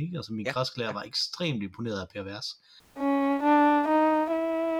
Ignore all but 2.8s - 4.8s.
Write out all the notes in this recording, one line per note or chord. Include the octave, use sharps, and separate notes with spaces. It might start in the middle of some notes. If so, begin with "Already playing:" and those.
C#4
D4
D#4
E4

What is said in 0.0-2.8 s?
Ikke? Altså min Ja, ja, græsklærer var ekstremt imponeret af Per Vers.